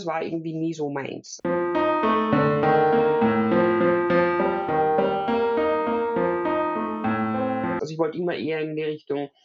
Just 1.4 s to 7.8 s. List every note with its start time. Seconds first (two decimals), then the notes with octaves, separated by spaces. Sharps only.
1.45 F3
1.75 D#4
2.03 A3
2.32 D3
2.63 D#3
2.92 A#3
3.21 A2
3.51 F3
3.80 F3
4.10 F3
4.40 G3
4.68 D#3
4.98 G3
5.28 A#3
5.57 D#4
5.87 A#3
6.16 F3
6.45 D#4
6.75 A3
7.04 A2
7.34 C4
7.64 F3